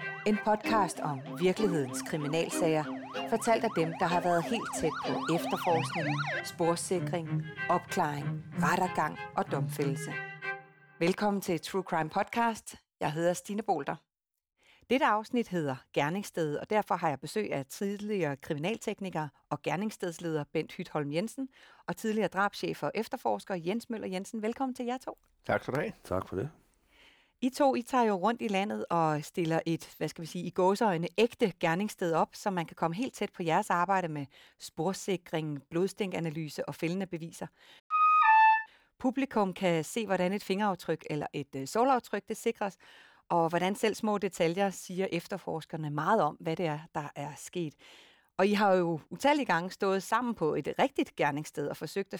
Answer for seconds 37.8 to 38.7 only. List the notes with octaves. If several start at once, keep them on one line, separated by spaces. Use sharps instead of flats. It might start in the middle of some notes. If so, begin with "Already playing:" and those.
D#6
A5